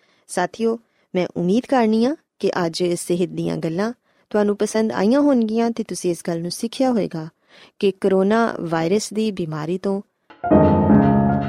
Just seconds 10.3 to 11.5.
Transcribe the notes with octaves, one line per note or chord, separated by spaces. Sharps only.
F5
G1 F2 D#3 G#3 D#5
C#2 C#3 G#3
F5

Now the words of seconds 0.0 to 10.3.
ਸਾਥੀਓ, ਮੈਂ ਉਮੀਦ ਕਰਨੀ ਆ ਕਿ ਅੱਜ ਸਿਹਤ ਦੀਆਂ ਗੱਲਾਂ ਤੁਹਾਨੂੰ ਪਸੰਦ ਆਈਆਂ ਹੋਣਗੀਆਂ ਤੇ ਤੁਸੀਂ ਇਸ ਗੱਲ ਨੂੰ ਸਿੱਖਿਆ ਹੋਵੇਗਾ ਕਿ ਕਰੋਨਾ ਵਾਇਰਸ ਦੀ ਬਿਮਾਰੀ ਤੋਂ